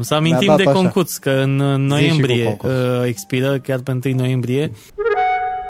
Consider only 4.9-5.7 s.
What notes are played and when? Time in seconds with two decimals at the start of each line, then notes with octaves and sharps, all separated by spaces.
4.98 G#4
5.04 A#4
5.09 G#4
5.15 F#5